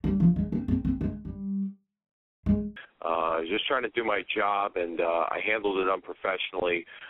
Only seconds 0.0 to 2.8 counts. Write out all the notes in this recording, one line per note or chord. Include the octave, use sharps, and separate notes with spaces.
G3
F3
G#3
C4
C4
C4
G#3
G3
G#3